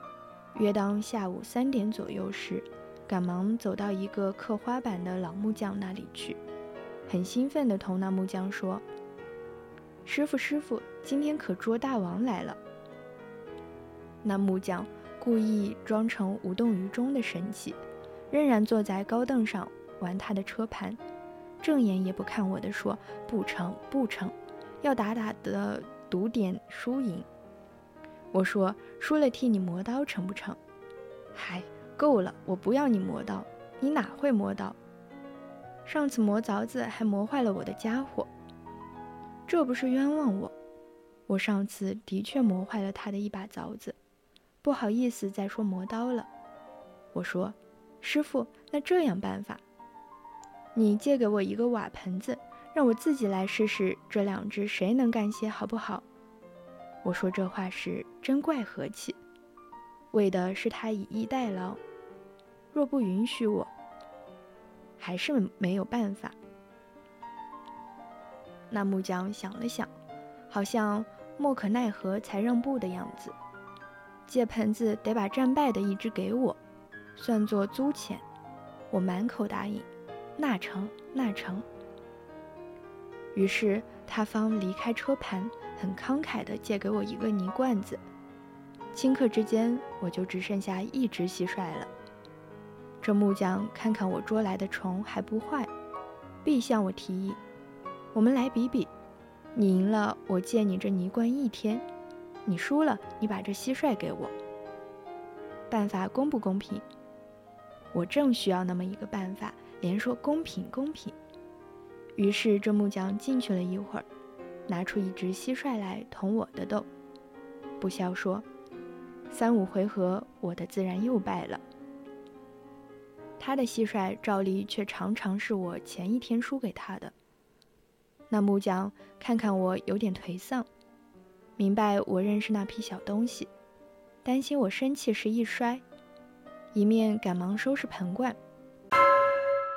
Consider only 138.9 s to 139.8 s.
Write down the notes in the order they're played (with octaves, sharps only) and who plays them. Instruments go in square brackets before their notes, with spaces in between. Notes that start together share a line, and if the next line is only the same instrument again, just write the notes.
[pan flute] C#5 [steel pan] C6 [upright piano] E6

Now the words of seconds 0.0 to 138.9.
约当下午三点左右时，赶忙走到一个刻花板的老木匠那里去，很兴奋地同那木匠说：“师傅，师傅，今天可捉大王来了。”那木匠。故意装成无动于衷的神气，仍然坐在高凳上玩他的车盘，正眼也不看我的说：“不成，不成，要打打的赌点输赢。”我说：“输了替你磨刀成不成？”嗨，够了，我不要你磨刀，你哪会磨刀？上次磨凿子还磨坏了我的家伙，这不是冤枉我？我上次的确磨坏了他的一把凿子。不好意思，再说磨刀了。我说：“师傅，那这样办法，你借给我一个瓦盆子，让我自己来试试这两只谁能干些，好不好？”我说这话时真怪和气。为的是他以逸待劳。若不允许我，还是没有办法。那木匠想了想，好像莫可奈何才让步的样子。借盆子得把战败的一只给我，算作租钱。我满口答应，那成，那成。于是他方离开车盘，很慷慨地借给我一个泥罐子。顷刻之间，我就只剩下一只蟋蟀了。这木匠看看我捉来的虫还不坏，必向我提议：“我们来比比，你赢了，我借你这泥罐一天；你输了，你把这蟋蟀给我。办法公不公平？”我正需要那么一个办法，连说公平公平。于是这木匠进去了一会儿，拿出一只蟋蟀来同我的斗，不消说，三五回合，我的自然又败了。他的蟋蟀照例却常常是我前一天输给他的。那木匠看看我有点颓丧，明白我认识那批小东西，担心我生气时一摔，一面赶忙收拾盆罐。